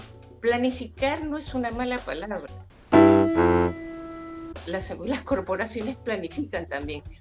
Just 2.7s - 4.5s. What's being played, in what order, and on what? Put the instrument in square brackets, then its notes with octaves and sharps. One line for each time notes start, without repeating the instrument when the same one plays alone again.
[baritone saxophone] G2 [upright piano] E4
[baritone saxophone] F2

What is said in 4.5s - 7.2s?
Las, corporaciones planifican también